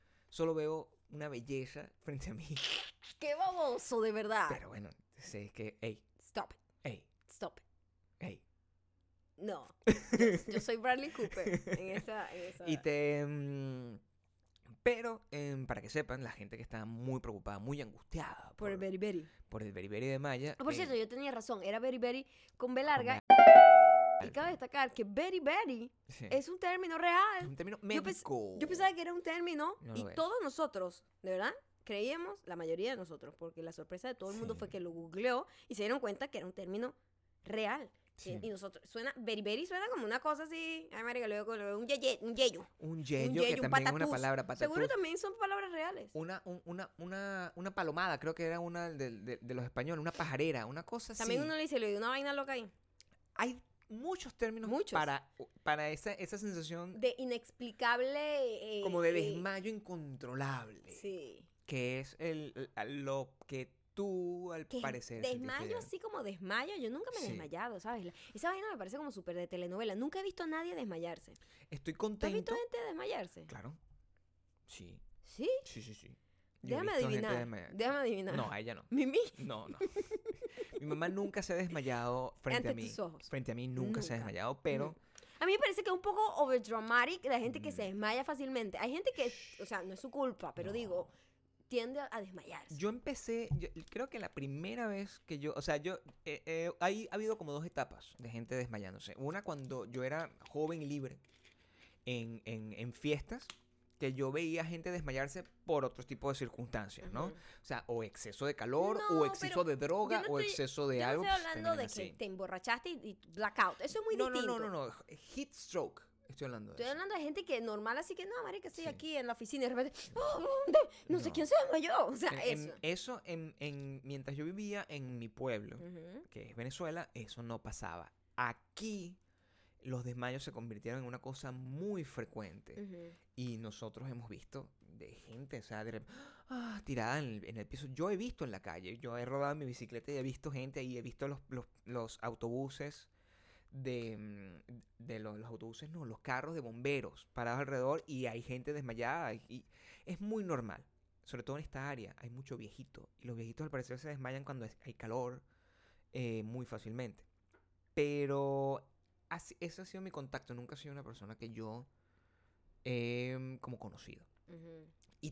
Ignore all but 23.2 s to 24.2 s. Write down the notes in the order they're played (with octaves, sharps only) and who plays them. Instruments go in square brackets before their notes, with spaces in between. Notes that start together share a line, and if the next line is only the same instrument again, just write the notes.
[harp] G5
F5
E5
F#5